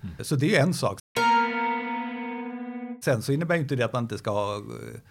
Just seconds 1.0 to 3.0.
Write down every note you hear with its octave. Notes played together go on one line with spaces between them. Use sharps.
A#3 B3 A#4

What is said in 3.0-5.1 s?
Sen så innebär ju inte det att man inte ska